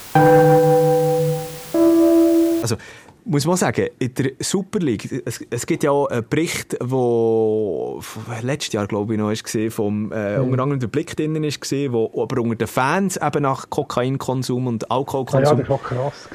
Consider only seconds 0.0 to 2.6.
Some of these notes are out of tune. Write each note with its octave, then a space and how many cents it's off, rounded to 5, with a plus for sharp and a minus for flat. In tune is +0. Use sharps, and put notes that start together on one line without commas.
D#3 -35 B4 +0 G5 +0
E4 +15 D5 +0